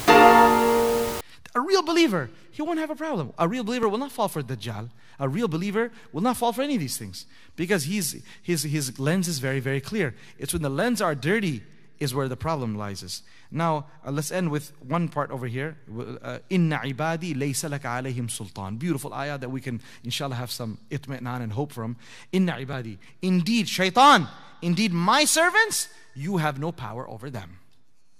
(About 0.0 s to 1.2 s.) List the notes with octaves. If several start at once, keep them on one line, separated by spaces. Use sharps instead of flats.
A#3 F#4 G#4 A#4 D5 A5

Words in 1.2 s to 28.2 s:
a real believer, he won't have a problem. A real believer will not fall for Dajjal. A real believer will not fall for any of these things because he's, his, his lens is very, very clear. It's when the lens are dirty is where the problem lies. Now, uh, let's end with one part over here. Uh, Inna ibadi laysa laka alayhim sultan. Beautiful ayah that we can, inshallah, have some itmi'nan and hope from. Inna ibadi. Indeed, shaitan. Indeed, my servants, you have no power over them.